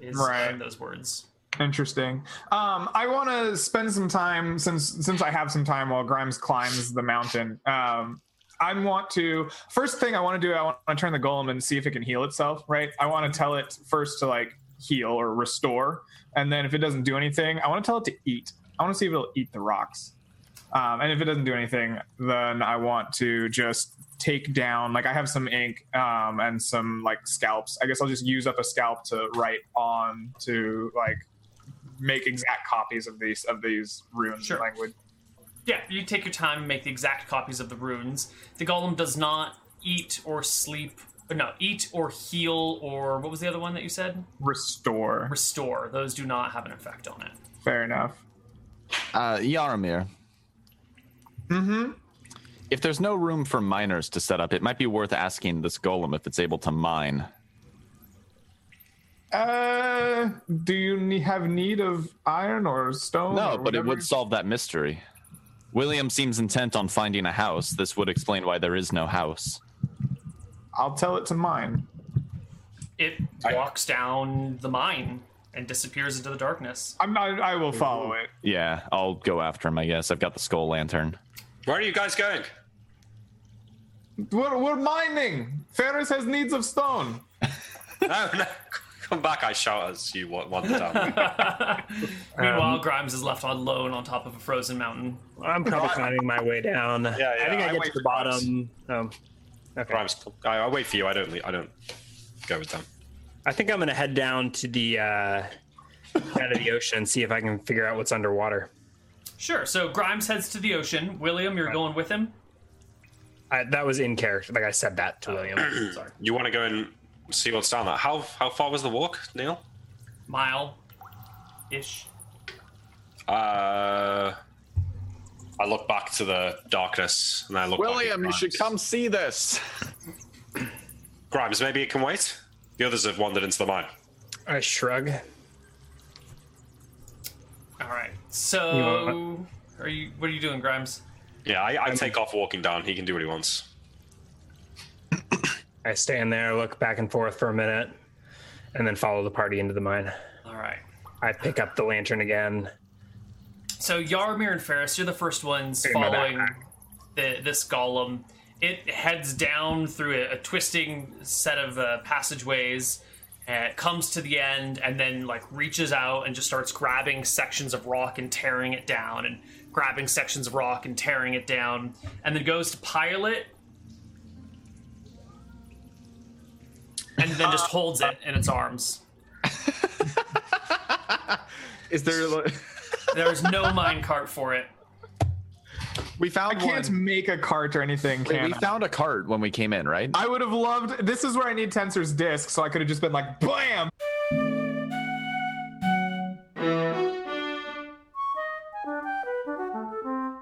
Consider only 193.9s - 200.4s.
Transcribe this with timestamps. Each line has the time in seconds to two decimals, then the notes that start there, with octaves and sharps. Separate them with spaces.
194.00 D5
194.31 D#3 A3 C4
194.90 F#5
195.82 F#3 F#5
196.57 E3
196.95 F#4
197.27 D4
198.16 C#6
198.36 D#5
198.73 G#5
198.86 D4
199.04 G5
199.25 B4
199.46 D4
199.58 F#4
199.73 A3
199.90 A4
200.04 C4